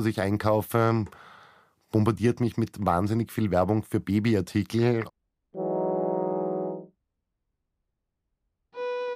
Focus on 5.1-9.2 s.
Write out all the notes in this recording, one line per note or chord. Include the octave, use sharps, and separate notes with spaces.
E3 F#3 G#3 D#4
B4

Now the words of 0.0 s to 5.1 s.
was ich einkaufe bombardiert mich mit wahnsinnig viel Werbung für Babyartikel.